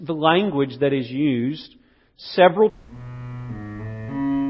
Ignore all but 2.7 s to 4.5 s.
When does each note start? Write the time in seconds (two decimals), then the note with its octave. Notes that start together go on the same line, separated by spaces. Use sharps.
2.91 B2
3.50 G#2
3.79 A2
4.08 C#3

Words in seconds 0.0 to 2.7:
the language that is used several